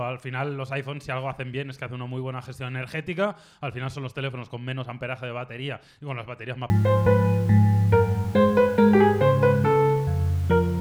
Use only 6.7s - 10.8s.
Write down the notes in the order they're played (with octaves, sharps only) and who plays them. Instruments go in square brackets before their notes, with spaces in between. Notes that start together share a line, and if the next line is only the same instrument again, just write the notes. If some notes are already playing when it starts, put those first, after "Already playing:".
Already playing: [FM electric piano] G#2 F3
[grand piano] C5
[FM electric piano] G#2 [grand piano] B4
[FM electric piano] G#2
[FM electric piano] F#2 [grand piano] A#4
[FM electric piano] G#3 [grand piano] C5
[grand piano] B4
[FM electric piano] G#3 [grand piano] A#4
[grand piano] G4
G#4
[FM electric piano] C#3 [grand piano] C5
[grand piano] B4
[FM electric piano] C#3 [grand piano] A4
[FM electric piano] F2
[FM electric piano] F3 [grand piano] A#4